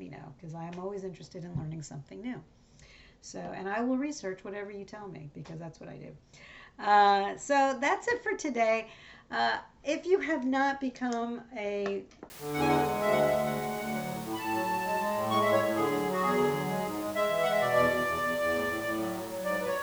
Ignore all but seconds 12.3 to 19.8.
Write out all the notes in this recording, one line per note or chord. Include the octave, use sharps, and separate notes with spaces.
D3
E2 F#5
G#5
G#3 F#5
G#3
D2 E5
G#3 F#5
E5
D2
G#3 F#5
D2
D2
F#3
A2
A2
B5
A2 A5
F#3
F#3
G#3
G#3
A2
G#3 C#6
E5
A2
C#5
A2
D3 G#4
F#3
F#3
F#4
E2 G#4
D3
F#3
G#3
G#2
G#3
G#3 E5
E3
G#3 F#5
E5
B2 D5
E2
E2
E2
E2
E2
A2
A2
A2
F#3
F#3
F#3
G#2 D5
B4
C#5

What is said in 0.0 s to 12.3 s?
me know because I am always interested in learning something new. So, and I will research whatever you tell me because that's what I do. Uh, so that's it for today. Uh, if you have not become a